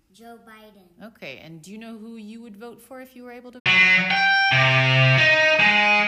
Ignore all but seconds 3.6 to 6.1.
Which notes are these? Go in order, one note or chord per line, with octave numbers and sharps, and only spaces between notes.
F#3
G5
C3
D#4
G#3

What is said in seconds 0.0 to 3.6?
Joe Biden. Okay, and do you know who you would vote for if you were able to